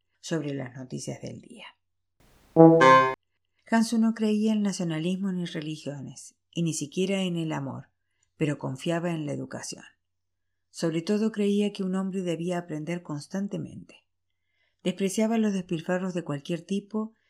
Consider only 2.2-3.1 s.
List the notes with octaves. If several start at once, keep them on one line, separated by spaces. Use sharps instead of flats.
E3
C3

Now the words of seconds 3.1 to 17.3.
Hansu no creía en nacionalismo ni religiones, y ni siquiera en el amor, pero confiaba en la educación. Sobre todo creía que un hombre debía aprender constantemente. Despreciaba los despilfarros de cualquier tipo